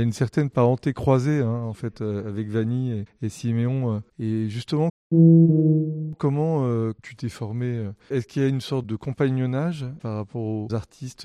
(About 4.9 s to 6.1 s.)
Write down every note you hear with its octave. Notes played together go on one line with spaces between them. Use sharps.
E3
D#3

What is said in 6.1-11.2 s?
comment euh, tu t'es formé Est-ce qu'il y a une sorte de compagnonnage par rapport aux artistes?